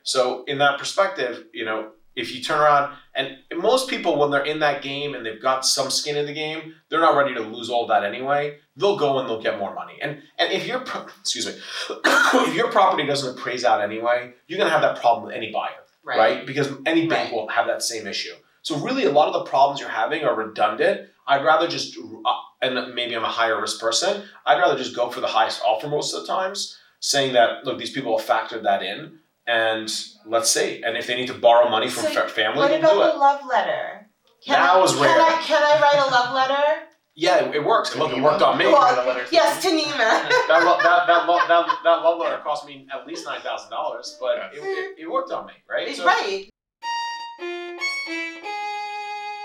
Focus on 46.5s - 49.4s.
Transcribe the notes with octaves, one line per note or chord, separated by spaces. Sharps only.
A#5
F4
C#6
E4
G#4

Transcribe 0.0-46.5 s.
So in that perspective, you know, if you turn around and most people when they're in that game and they've got some skin in the game, they're not ready to lose all that anyway. They'll go and they'll get more money. And and if your excuse me, if your property doesn't appraise out anyway, you're gonna have that problem with any buyer, right? Because any bank Right. will have that same issue. So really, a lot of the problems you're having are redundant. I'd rather just, uh, and maybe I'm a higher risk person. I'd rather just go for the highest offer most of the times, saying that look, these people have factored that in, and let's see. And if they need to borrow money from So fa- family, What we'll about do it. the love letter? Can That I, was can rare. I, can I write a love letter? Yeah, it, it works. Look, it worked on me. Well, the. Yes, to Nima. that, lo- that, that, lo- that, that love letter cost me at least nine thousand dollars, but it, it, it worked on me, right? So- right.